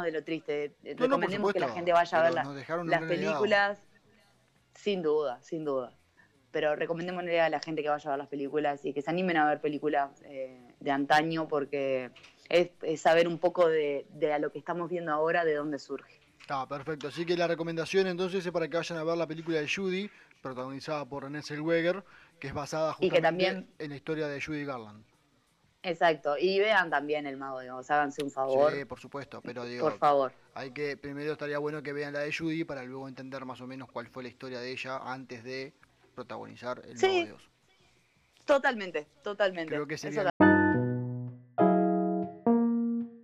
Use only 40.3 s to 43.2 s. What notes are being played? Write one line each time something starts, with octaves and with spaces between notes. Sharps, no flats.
G2 D#4 F4 A5 F#6 A6
B2
F#3 E4 G#4 D#5 F5
A#3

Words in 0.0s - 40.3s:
de lo triste. No, no, Recomendemos que la gente vaya a ver las películas. Sin duda, sin duda. Pero recomendémosle a la gente que vaya a ver las películas y que se animen a ver películas eh, de antaño porque es, es saber un poco de, de a lo que estamos viendo ahora, de dónde surge. Ah, perfecto. Así que la recomendación entonces es para que vayan a ver la película de Judy, protagonizada por René Zellweger, que es basada Y que justamente también- en la historia de Judy Garland. Exacto. Y vean también El Mago de Oz, háganse un favor. Sí, por supuesto, pero digo, por favor. hay que primero estaría bueno que vean la de Judy para luego entender más o menos cuál fue la historia de ella antes de protagonizar el Sí. De Oz. Totalmente, totalmente. Creo que Eso sería lo